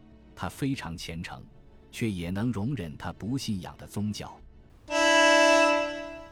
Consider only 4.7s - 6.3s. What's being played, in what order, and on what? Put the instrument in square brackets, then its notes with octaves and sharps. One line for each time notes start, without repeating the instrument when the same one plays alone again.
[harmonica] D4 E4